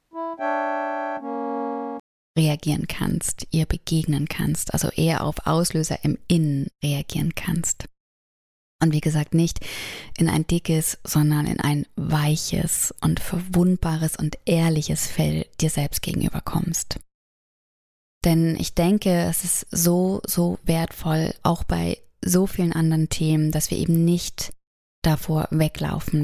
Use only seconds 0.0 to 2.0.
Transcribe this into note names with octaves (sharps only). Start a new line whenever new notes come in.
E4
D4 C#5 E5 G5
A#3 C#4